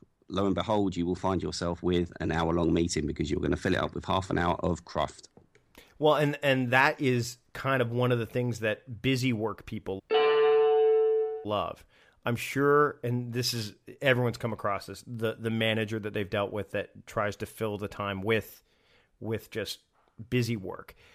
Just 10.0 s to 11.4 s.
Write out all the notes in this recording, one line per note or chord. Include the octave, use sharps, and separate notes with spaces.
A4 F#5